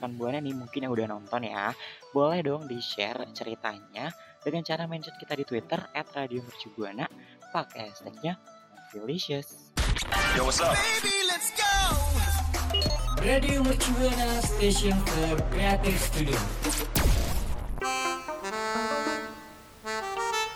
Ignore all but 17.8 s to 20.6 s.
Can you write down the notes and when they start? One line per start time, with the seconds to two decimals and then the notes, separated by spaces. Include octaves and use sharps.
17.81 C4 G4
18.05 F4
18.28 D#4
18.42 G3
18.51 A3
18.75 A#3
18.91 D4
19.07 D#4
19.85 A3
20.01 G4
20.17 G4 A#4
20.32 A4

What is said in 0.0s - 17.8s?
rekan buana nih mungkin yang udah nonton ya boleh dong di share ceritanya dengan cara mention kita di Twitter at Radio Mercubuana pakai hashtagnya delicious Yo what's up? Baby, let's go! Radio Mercubuana Station for Creative Studio